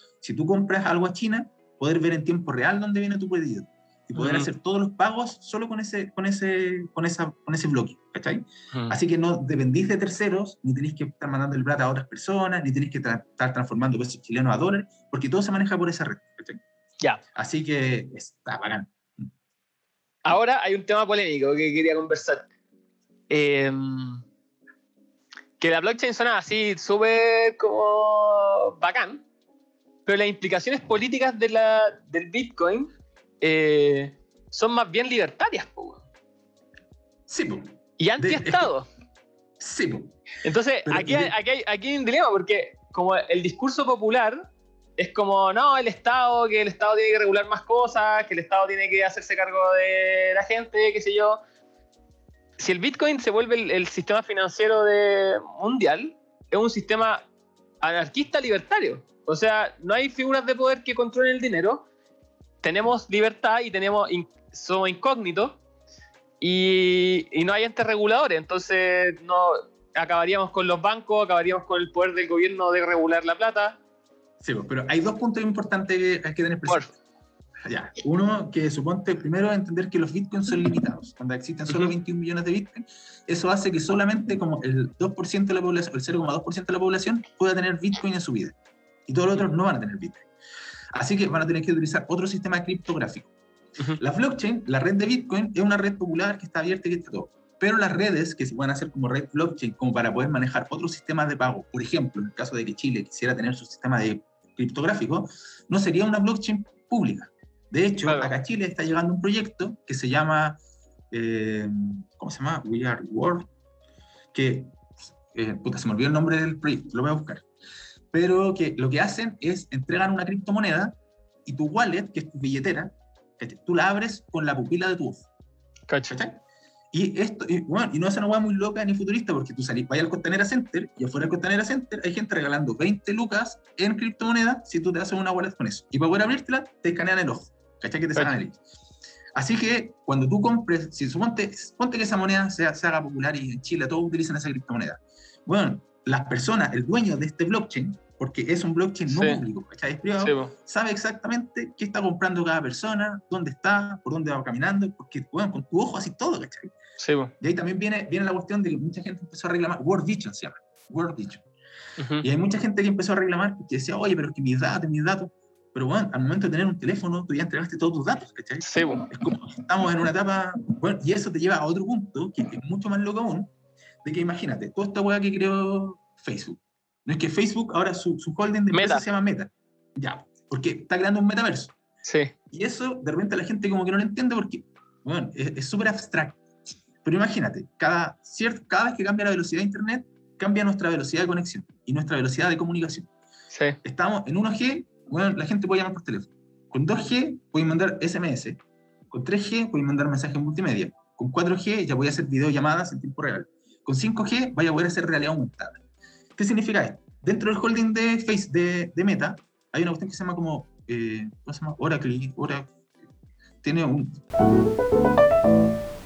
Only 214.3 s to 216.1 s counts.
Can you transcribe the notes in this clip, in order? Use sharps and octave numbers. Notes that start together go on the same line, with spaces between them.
E5
B1 A2 F#3 A3 F#5
F#4
A4
B4
D2 D3 B3 A4
B4
D5
E5
A1 A2 E3 D5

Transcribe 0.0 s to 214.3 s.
si tú compras algo a China, poder ver en tiempo real dónde viene tu pedido y poder hacer todos los pagos solo con ese, con ese, con esa, con ese bloque, ¿cachai? Así que no dependís de terceros, ni tenéis que estar mandando el plata a otras personas, ni tenéis que estar transformando pesos chilenos a dólares, porque todo se maneja por esa red, ¿cachai? Ya. Así que está bacán. Ahora hay un tema polémico que quería conversar. Eh, que la blockchain suena así súper como bacán, pero las implicaciones políticas de la, del Bitcoin eh, son más bien libertarias. Po. Sí, po. Y anti-Estado. Sí, po. Entonces, aquí, hay, aquí, hay, aquí hay un dilema, porque como el discurso popular es como, no, el Estado, que el Estado tiene que regular más cosas, que el Estado tiene que hacerse cargo de la gente, qué sé yo si el Bitcoin se vuelve el, sistema financiero de, mundial, es un sistema anarquista libertario. O sea, no hay figuras de poder que controlen el dinero. Tenemos libertad y tenemos somos incógnitos y, no hay entes reguladores. Entonces, no acabaríamos con los bancos, acabaríamos con el poder del gobierno de regular la plata. Sí, pues, pero hay dos puntos importantes que hay que tener presente. Ya. Uno, que suponte primero entender que los bitcoins son limitados. Cuando existen solo 21 millones de bitcoins, eso hace que solamente como el 2% de la población, el 0,2% de la población pueda tener bitcoin en su vida. Y todos los otros no van a tener bitcoin. Así que van a tener que utilizar otro sistema criptográfico. La blockchain, la red de Bitcoin, es una red popular que está abierta y que está todo. Pero las redes que se pueden hacer como red blockchain, como para poder manejar otros sistemas de pago, por ejemplo, en el caso de que Chile quisiera tener su sistema de criptográfico, no sería una blockchain pública. De hecho, Claro. acá a Chile está llegando un proyecto que se llama, eh, ¿cómo se llama? We Are World, que, eh, puta, se me olvidó el nombre del proyecto, lo voy a buscar. Pero que lo que hacen es entregan una criptomoneda y tu wallet, que es tu billetera, ¿cachai? tú la abres con la pupila de tu ojo. ¿cachai? Y esto, y, bueno, y no es una hueá muy loca ni futurista, porque tú salís, vayas al Costanera Center y afuera del Costanera Center hay gente regalando 20 lucas en criptomonedas si tú te haces una wallet con eso. Y para poder abrirtela, te escanean el ojo, ¿cachai? Que te sacan el iris. Así que cuando tú compres, si suponte, ponte que esa moneda se, se haga popular y en Chile todos utilizan esa criptomoneda. Bueno, las personas, el dueño de este blockchain, porque es un blockchain no Sí. público, ¿cachai? Es privado, Sí, po. sabe exactamente qué está comprando cada persona, dónde está, por dónde va caminando, porque, bueno, con tu ojo así todo, ¿cachai? Sí, po. Y ahí también viene, viene la cuestión de que mucha gente empezó a reclamar, World Vision se llama, World Vision. Ujú. Y hay mucha gente que empezó a reclamar porque decía, oye, pero es que mis datos, mis datos. Pero bueno, al momento de tener un teléfono, tú ya entregaste todos tus datos, ¿cachai? Sí, po. Es como, estamos en una etapa, bueno, y eso te lleva a otro punto, que es mucho más loco aún, de que imagínate, toda esta weá que creó Facebook. No es que Facebook, ahora su, su holding de empresa Meta. se llama Meta. Ya, porque está creando un metaverso. Sí. Y eso, de repente, la gente como que no lo entiende porque, bueno, es súper abstracto. Pero imagínate, cada, cier- cada vez que cambia la velocidad de Internet, cambia nuestra velocidad de conexión y nuestra velocidad de comunicación. Sí. Estamos en 1G, bueno, la gente puede llamar por teléfono. Con 2G pueden mandar SMS. Con 3G pueden mandar mensajes multimedia. Con 4G ya voy a hacer videollamadas en tiempo real. Con 5G vaya a poder hacer realidad aumentada. ¿Qué significa esto? Dentro del holding de Face de, Meta hay una cuestión que se llama como, eh, ¿cómo se llama? Oracle, Ora- tiene un,